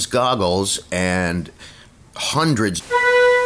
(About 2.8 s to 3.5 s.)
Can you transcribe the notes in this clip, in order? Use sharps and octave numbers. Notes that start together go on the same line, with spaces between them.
B4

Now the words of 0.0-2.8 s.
goggles and. Hundreds